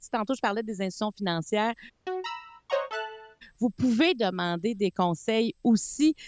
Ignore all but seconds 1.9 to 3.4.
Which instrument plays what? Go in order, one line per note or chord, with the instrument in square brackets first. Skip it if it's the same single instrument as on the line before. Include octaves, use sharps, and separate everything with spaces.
[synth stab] F#4
A#5 B5 E6
C5 C#5 D#5 F#5 A#5 C#6
A4 E5 A5 F#6